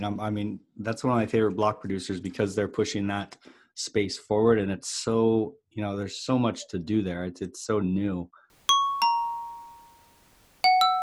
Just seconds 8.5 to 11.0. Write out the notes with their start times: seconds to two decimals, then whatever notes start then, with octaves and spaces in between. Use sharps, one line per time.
8.69 C#6
9.02 A#5
10.64 F#5
10.81 E6